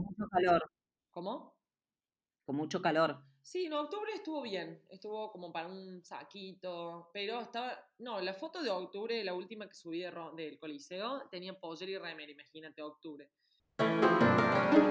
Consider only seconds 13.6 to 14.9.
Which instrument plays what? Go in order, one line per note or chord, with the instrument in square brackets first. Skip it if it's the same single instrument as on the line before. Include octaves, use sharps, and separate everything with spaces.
[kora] E3 A3 C#4
[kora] F3 C4 E4 [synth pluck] F#4 G#4
[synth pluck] G2 B2 A#3 [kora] C4 D4
[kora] D4 A#4 F5 [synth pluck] A#5
[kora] G3 C#4
[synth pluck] D4 D#4 G#4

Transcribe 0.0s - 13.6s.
mucho calor, ¿Cómo? con mucho calor. Sí, en octubre estuvo bien, estuvo como para un saquito, pero estaba, no, la foto de octubre, la última que subí de del Coliseo, tenía poller y remera, imagínate, octubre.